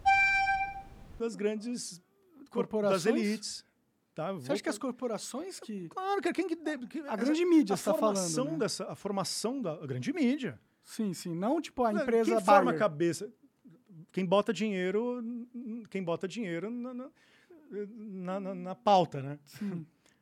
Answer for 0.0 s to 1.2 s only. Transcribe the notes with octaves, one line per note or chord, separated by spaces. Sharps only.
G5